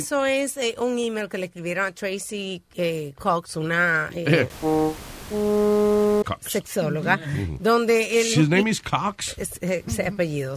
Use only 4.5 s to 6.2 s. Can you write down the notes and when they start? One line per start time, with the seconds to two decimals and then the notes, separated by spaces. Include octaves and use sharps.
4.62 D#3
5.33 G#3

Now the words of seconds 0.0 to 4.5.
Eso es eh, un email que le escribieron a Tracy eh, Cox, una eh, Eh,